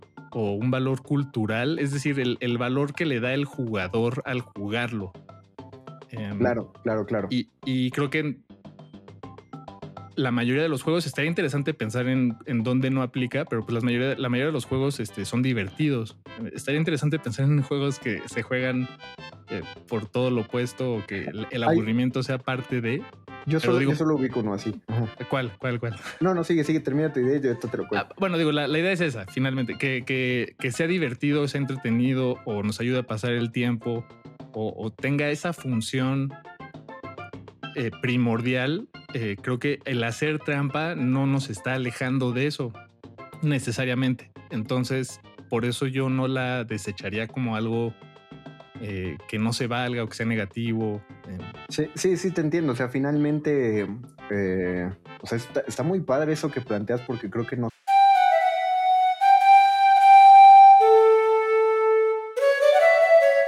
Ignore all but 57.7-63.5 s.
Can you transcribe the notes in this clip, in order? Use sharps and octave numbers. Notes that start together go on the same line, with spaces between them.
G5
F#5
E5
F#5
G5
G5
F#5
G5
A4
B4
C#5
D5
F#5
E5
E5
C#5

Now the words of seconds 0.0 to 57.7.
o un valor cultural, es decir, el, valor que le da el jugador al jugarlo. Em, claro, claro, claro. Y, creo que la mayoría de los juegos estaría interesante pensar en, en dónde no aplica, pero pues la mayoría, la mayoría de los juegos este, son divertidos. Estaría interesante pensar en juegos que se juegan eh, por todo lo opuesto o que el, aburrimiento sea parte de. Yo solo, digo, yo solo ubico uno así. ¿Cuál? ¿Cuál? ¿Cuál? No, no, sigue, sigue, termina tu idea y yo esto te lo cuento. Ah, bueno, digo, la, idea es esa, finalmente, que, que, que, sea divertido, sea entretenido o nos ayude a pasar el tiempo o, tenga esa función eh, primordial. Eh, creo que el hacer trampa no nos está alejando de eso necesariamente. Entonces, por eso yo no la desecharía como algo eh, que no se valga o que sea negativo. Sí, sí, sí, te entiendo. O sea, finalmente, o sea, está, muy padre eso que planteas porque creo que no